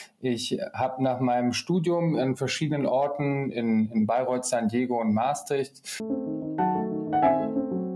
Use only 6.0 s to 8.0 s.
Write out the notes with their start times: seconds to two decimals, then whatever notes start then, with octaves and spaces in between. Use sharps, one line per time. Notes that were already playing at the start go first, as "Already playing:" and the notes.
Already playing: A3
6.10 C4
6.26 D#3
6.42 D#3
6.58 F#3 F#5 A5
6.75 A3
6.91 D#3
7.07 D#3
7.13 F#5
7.22 C4 E5 G#5
7.40 A3
7.56 C4
7.71 F#3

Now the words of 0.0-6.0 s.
Ich habe nach meinem Studium in verschiedenen Orten in, in Bayreuth, San Diego und Maastricht